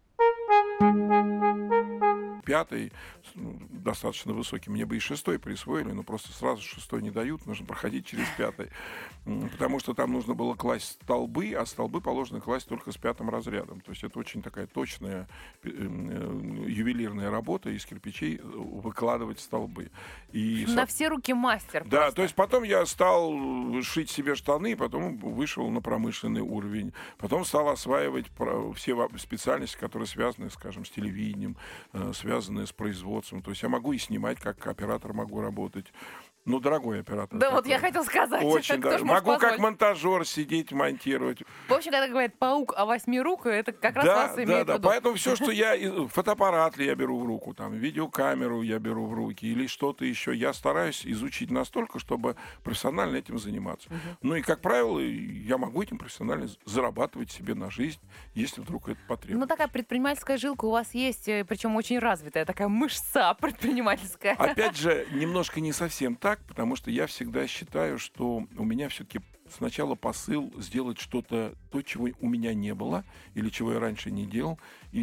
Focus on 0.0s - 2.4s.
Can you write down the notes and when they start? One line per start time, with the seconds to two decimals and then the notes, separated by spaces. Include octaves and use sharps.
0.19 A#4
0.50 G#4
0.80 G#3 G#4
1.10 G#4
1.41 G#4
1.71 A#4
2.01 G#4